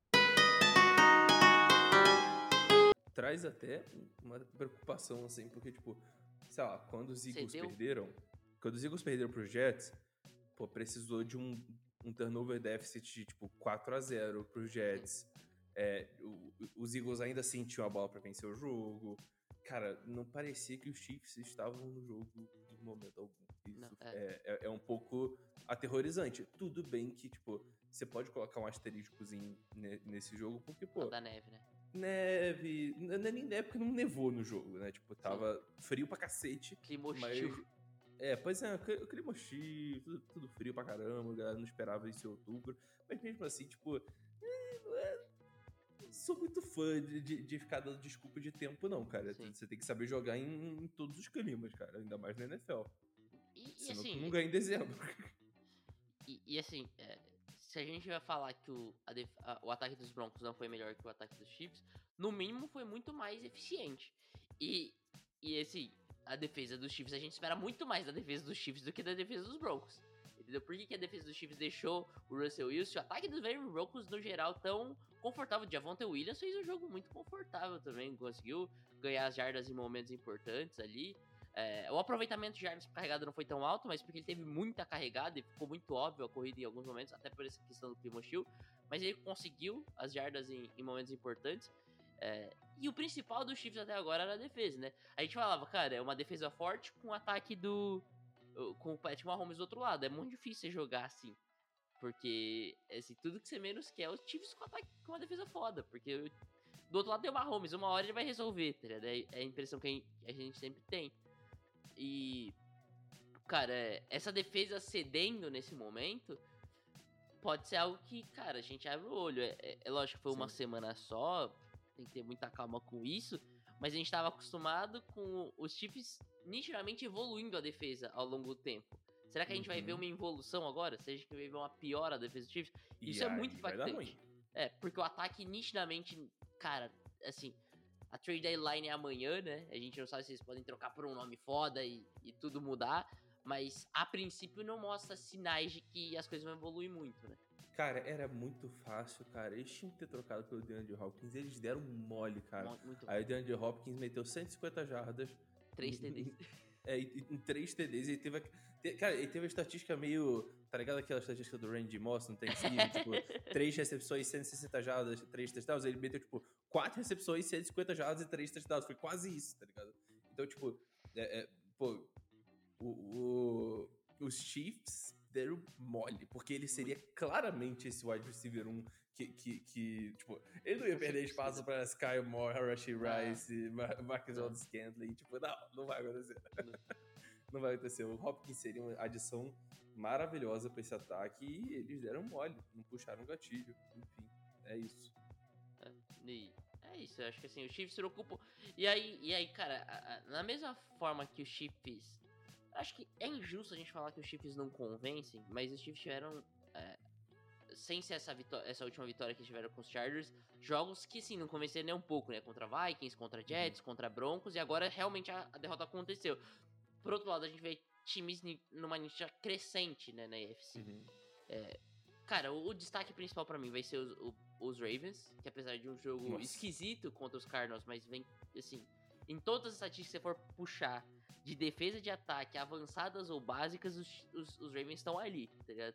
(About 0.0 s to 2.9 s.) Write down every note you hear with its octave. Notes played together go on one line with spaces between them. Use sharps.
B4
D#5
A5
F#4
D#4
G#5
F#4
C5
G3
G#5
C5
G#4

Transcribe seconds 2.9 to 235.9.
traz até uma preocupação, assim, porque, tipo, sei lá, quando os Eagles Cedeu? perderam, quando os Eagles perderam pro Jets, pô, precisou de um, um turnover deficit de, tipo, 4 a 0 pros Jets. É, o- os Eagles ainda tinham a bola pra vencer o jogo. Cara, não parecia que os Chiefs estavam no jogo em momento algum. Isso Não, é. É, é um pouco aterrorizante. Tudo bem que, tipo, você pode colocar um asteriscozinho ne- nesse jogo, porque, pô, da neve, né? neve. Não é nem neve porque não nevou no jogo, né? Tipo, tava frio pra cacete. Clima Mas. É, pois é, o clima hostil, tudo, tudo frio pra caramba, a galera não esperava isso em outubro. Mas mesmo assim, tipo, é, é- sou muito fã de, de, de ficar dando desculpa de tempo, não, cara. Sim. Você tem que saber jogar em, em todos os climas, cara. Ainda mais na NFL. E, e assim, tu não ganha em dezembro. e, e assim, é, se a gente vai falar que o, a- o ataque dos Broncos não foi melhor que o ataque dos Chiefs, no mínimo foi muito mais eficiente. E, e assim, a defesa dos Chiefs, a gente espera muito mais da defesa dos Chiefs do que da defesa dos Broncos. Entendeu? Por que, que a defesa dos Chiefs deixou o Russell Wilson? O ataque dos Denver Broncos, no geral, tão confortável. Javonte Williams fez um jogo muito confortável também. Conseguiu ganhar as jardas em momentos importantes ali. É, o aproveitamento de jardas carregada não foi tão alto, mas porque ele teve muita carregada e ficou muito óbvio a corrida em alguns momentos, até por essa questão do clima hostil. Mas ele conseguiu as jardas em, em momentos importantes. É, e o principal dos Chiefs até agora era a defesa, né? A gente falava, cara, é uma defesa forte com o ataque do. Com o Patrick Mahomes do outro lado. É muito difícil você jogar assim. Porque, assim, tudo que você menos quer é os Chiefs com, ataque, com uma defesa foda. Porque do outro lado tem o Mahomes, uma hora ele vai resolver, tá ligado? É é a impressão que a gente, sempre tem. E, cara, essa defesa cedendo nesse momento pode ser algo que, cara, a gente abre o olho. É, é- é lógico que foi uma Sim. semana só, tem que ter muita calma com isso, mas a gente estava acostumado com os Chiefs nitidamente evoluindo a defesa ao longo do tempo. Será que a gente vai Uhum. ver uma evolução agora? Se a gente vai ver uma piora da defesa dos Chiefs? E Isso é muito vai impactante. É, porque o ataque nitidamente, cara, assim, a trade deadline é amanhã, né? A gente não sabe se eles podem trocar por um nome foda e, e tudo mudar, mas a princípio não mostra sinais de que as coisas vão evoluir muito, né? Cara, era muito fácil, cara. Eles tinham que ter trocado pelo DeAndre Hopkins. Eles deram mole, cara. Mo- Muito Aí o DeAndre Hopkins meteu 150 jardas. Três TDs. É, em três TDs. Ele teve. a- Cara, ele teve uma estatística meio. Tá ligado aquela estatística do Randy Moss no Thanksgiving? tipo, três recepções, 160 jardas, três touchdowns. Ele meteu, tipo, quatro recepções, 150 jardas e três touchdowns. Foi quase isso, tá ligado? Então, tipo, é, é, pô, o, o- os Chiefs deram mole, porque ele seria claramente esse wide receiver 1 que, que, que, tipo, ele não ia perder espaço pra Sky Moore, Rashi Rice, Mar Marcus. Aldis Scantling, tipo, não, não vai acontecer. não vai acontecer. O Hopkins seria uma adição maravilhosa pra esse ataque e eles deram mole, não puxaram o gatilho, enfim, é isso. E é isso, eu acho que assim, os Chiefs se preocupam. E aí, e aí cara, na mesma forma que os Chiefs. Acho que é injusto a gente falar que os Chiefs não convencem, mas os Chiefs tiveram. é, sem ser essa, essa última vitória que tiveram com os Chargers, jogos que sim, não convenceram nem um pouco, né? Contra Vikings, contra Jets, contra Broncos, e agora realmente a, a derrota aconteceu. Por outro lado, a gente vê times numa nicha crescente, né, na AFC. Cara, o, o destaque principal pra mim vai ser os, o- os Ravens, que apesar de um jogo Nossa. esquisito contra os Cardinals, mas vem, assim, em todas as estatísticas que você for puxar, de defesa de ataque, avançadas ou básicas, os, os, os Ravens estão ali, tá ligado?